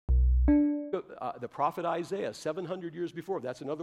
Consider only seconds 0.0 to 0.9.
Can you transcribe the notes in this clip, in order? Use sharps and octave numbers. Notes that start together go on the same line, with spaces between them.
B1
D4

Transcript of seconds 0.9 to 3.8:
of uh, the prophet Isaiah, 700 years before, that's another